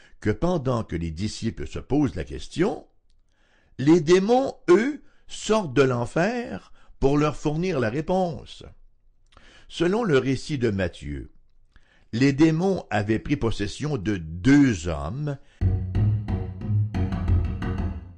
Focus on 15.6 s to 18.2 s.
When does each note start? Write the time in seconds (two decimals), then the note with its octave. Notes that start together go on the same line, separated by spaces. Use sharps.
15.61 F#2
15.95 G#2
16.28 F#2
16.61 G#2
16.94 F#2
17.12 F2
17.28 F2
17.44 F#2
17.62 F#2
17.78 F2